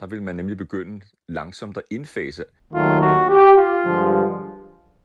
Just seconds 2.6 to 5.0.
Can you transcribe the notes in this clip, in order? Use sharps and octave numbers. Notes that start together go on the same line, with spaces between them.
D#2 D#3 F#3 A3 F4
F#4
G4
F4
G2 D3 F3 G#3